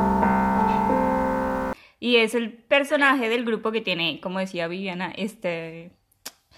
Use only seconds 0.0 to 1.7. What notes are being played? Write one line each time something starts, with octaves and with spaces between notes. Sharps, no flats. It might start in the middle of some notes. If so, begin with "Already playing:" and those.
Already playing: C2 C3 A3
C2
A3
C4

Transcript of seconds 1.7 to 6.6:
y es el personaje del grupo que tiene, como decía Viviana, este